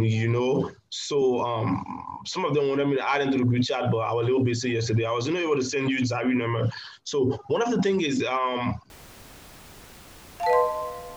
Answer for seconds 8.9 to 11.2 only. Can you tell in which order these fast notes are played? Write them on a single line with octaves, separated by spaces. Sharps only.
F5 A5 B4 D#5 C6